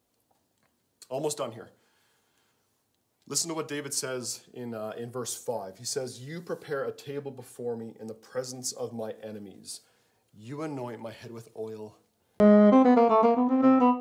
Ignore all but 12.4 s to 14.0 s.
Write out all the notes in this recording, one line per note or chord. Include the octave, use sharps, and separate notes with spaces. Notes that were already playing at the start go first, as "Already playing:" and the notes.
Already playing: G#3
C4
B3
A#3
A3
A#3
B3
C4
C4
B3